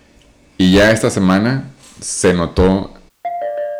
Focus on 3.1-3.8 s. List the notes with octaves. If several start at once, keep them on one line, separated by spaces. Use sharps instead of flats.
F5
D5
D5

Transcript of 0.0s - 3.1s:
Y ya esta semana se notó